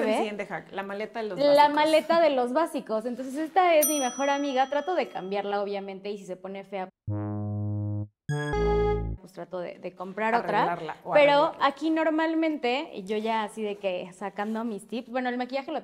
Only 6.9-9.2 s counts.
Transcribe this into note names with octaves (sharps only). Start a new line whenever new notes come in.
G#2
D3 G#6
A1 G#4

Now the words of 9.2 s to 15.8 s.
pues trato de, comprar otra. Pero aquí normalmente yo ya así de que sacando mis tips, bueno el maquillaje lo